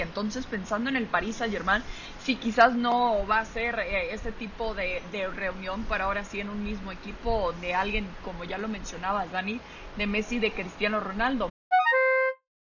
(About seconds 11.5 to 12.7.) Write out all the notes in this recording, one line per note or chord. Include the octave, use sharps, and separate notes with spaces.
F#5
D#6
A#5
C5